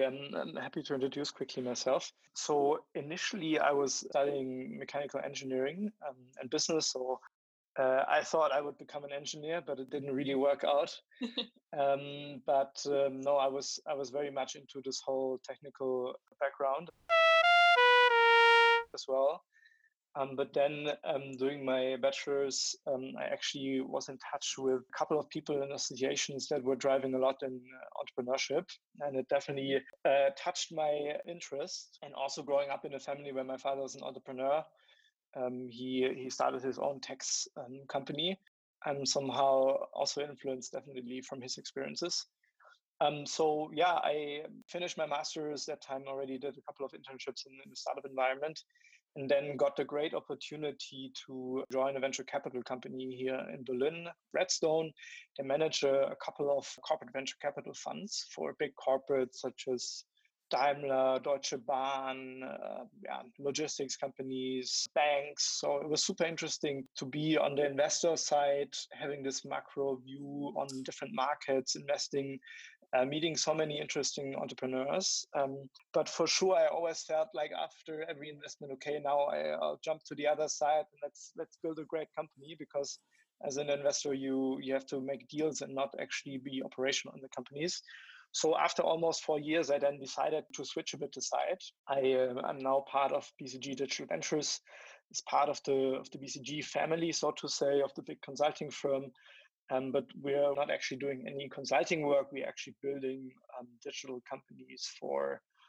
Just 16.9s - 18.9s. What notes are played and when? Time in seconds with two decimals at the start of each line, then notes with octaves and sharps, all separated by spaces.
17.10 E5
17.43 F5
17.77 B4
18.10 A#4